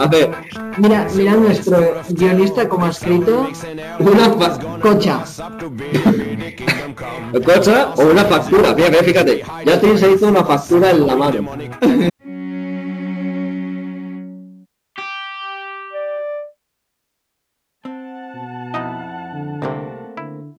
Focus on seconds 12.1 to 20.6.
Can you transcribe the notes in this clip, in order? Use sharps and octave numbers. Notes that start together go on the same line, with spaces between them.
F#3 C#4
G4
D5
C4 F#5 A5
B2
F2 D#4 E4 D#5
D3
C2 C3 A3 A#3 C4
D3 E4